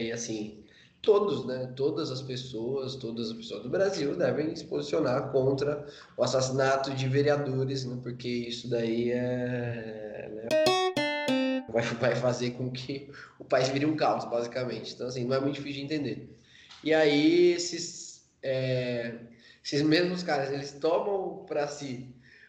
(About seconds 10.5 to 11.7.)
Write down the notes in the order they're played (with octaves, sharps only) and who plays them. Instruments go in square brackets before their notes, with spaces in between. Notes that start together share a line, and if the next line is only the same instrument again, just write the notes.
[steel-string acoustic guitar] D#4
F#4
D4
C4